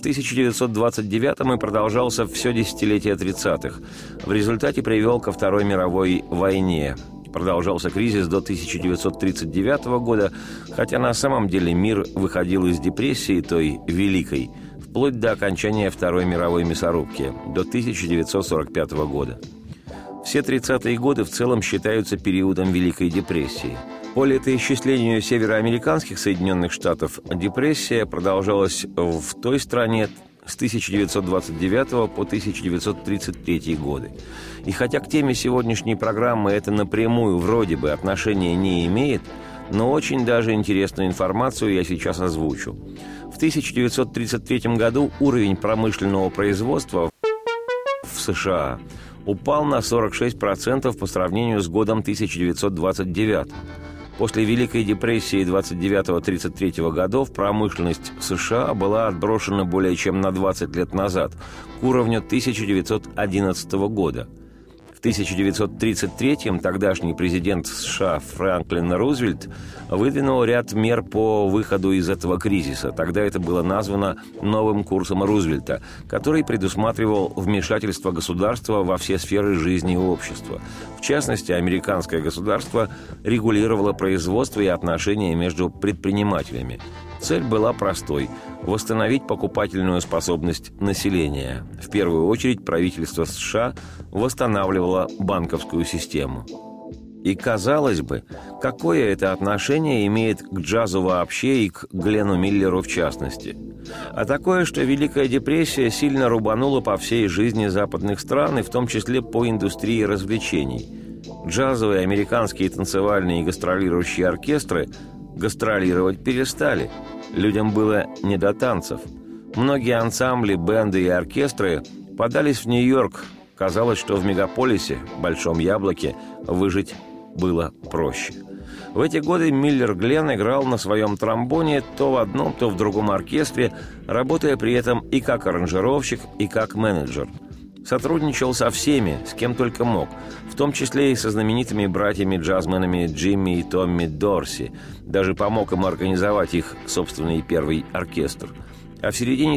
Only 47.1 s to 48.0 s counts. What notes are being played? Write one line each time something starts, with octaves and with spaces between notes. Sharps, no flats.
A4
A#4
B4
C#5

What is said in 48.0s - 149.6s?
в США упал на 46% по сравнению с годом 1929. После Великой депрессии 29-33 годов промышленность США была отброшена более чем на 20 лет назад, к уровню 1911 года– в 1933-м тогдашний президент США Франклин Рузвельт выдвинул ряд мер по выходу из этого кризиса. Тогда это было названо новым курсом Рузвельта, который предусматривал вмешательство государства во все сферы жизни общества. В частности, американское государство регулировало производство и отношения между предпринимателями. Цель была простой– восстановить покупательную способность населения. В первую очередь правительство США восстанавливало банковскую систему. И казалось бы, какое это отношение имеет к джазу вообще и к Глену Миллеру в частности? А такое, что Великая депрессия сильно рубанула по всей жизни западных стран, и в том числе по индустрии развлечений. Джазовые американские танцевальные и гастролирующие оркестры гастролировать перестали– Людям было не до танцев. Многие ансамбли, бенды и оркестры подались в Нью-Йорк. Казалось, что в мегаполисе, Большом Яблоке, выжить было проще. В эти годы Миллер Глен играл на своем тромбоне то в одном, то в другом оркестре, работая при этом и как аранжировщик, и как менеджер– Сотрудничал со всеми, с кем только мог, в том числе и со знаменитыми братьями-джазменами Джимми и Томми Дорси. Даже помог им организовать их собственный первый оркестр. А в середине